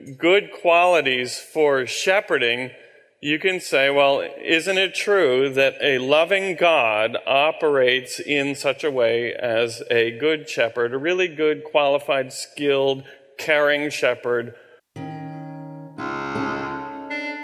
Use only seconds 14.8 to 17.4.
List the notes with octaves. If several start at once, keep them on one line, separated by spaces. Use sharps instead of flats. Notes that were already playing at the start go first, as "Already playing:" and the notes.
D#3 C#4
C#2 D#4
C#4 D#4 A4
D4